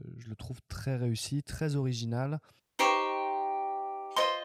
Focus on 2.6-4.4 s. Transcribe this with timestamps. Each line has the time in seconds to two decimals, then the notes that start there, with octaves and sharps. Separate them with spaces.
2.79 D#4 G4 C5 C#6
4.16 F4 C5 D#5 C6